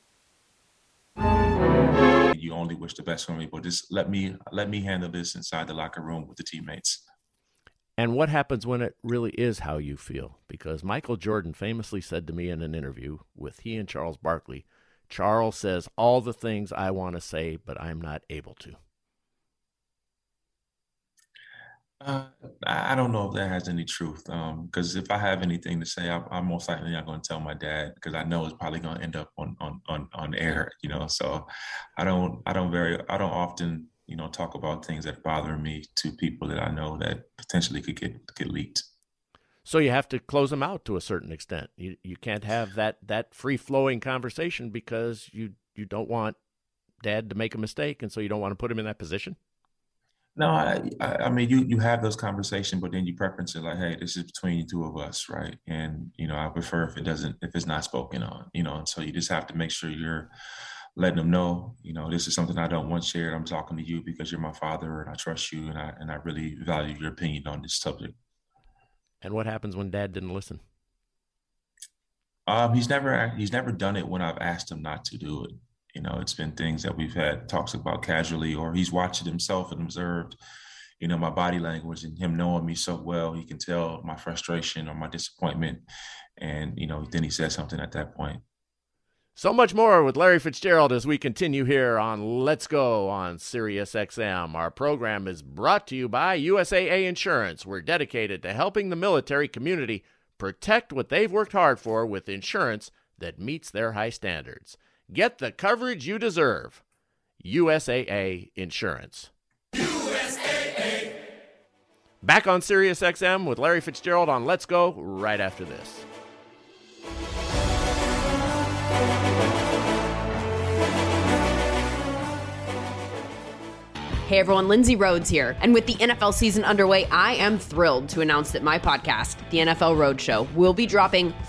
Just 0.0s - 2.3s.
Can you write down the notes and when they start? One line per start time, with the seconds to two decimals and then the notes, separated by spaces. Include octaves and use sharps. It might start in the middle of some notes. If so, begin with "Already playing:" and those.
1.19 A#1 F2 A2 G#3 A5
1.58 D2 C3 D#3 E3 F#3 B3
1.95 C4 F4 G#4 A4 C#5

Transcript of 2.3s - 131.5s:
and you only wish the best for me, but just let me let me handle this inside the locker room with the teammates. And what happens when it really is how you feel? Because Michael Jordan famously said to me in an interview with he and Charles Barkley, Charles says all the things I want to say, but I'm not able to. Uh, I don't know if that has any truth. Because um, if I have anything to say, I, am most likely not going to tell my dad because I know it's probably going to end up on, on on on air. You know, so I don't I don't very I don't often you know talk about things that bother me to people that I know that potentially could get get leaked. So you have to close them out to a certain extent. You you can't have that that free flowing conversation because you you don't want dad to make a mistake, and so you don't want to put him in that position. No, I, I mean, you you have those conversations, but then you preference it like, hey, this is between the two of us, right? And you know, I prefer if it doesn't, if it's not spoken on, you know. And so you just have to make sure you're letting them know, you know, this is something I don't want shared. I'm talking to you because you're my father, and I trust you, and I and I really value your opinion on this subject. And what happens when Dad didn't listen? Um, he's never he's never done it when I've asked him not to do it. You know, it's been things that we've had talks about casually, or he's watched it himself and observed, you know, my body language and him knowing me so well, he can tell my frustration or my disappointment. And, you know, then he says something at that point. So much more with Larry Fitzgerald as we continue here on Let's Go on Sirius XM. Our program is brought to you by USAA Insurance. We're dedicated to helping the military community protect what they've worked hard for with insurance that meets their high standards. Get the coverage you deserve. USAA Insurance. USAA. Back on Sirius XM with Larry Fitzgerald on Let's Go right after this. Hey everyone, Lindsay Rhodes here. And with the NFL season underway, I am thrilled to announce that my podcast, The NFL Roadshow, will be dropping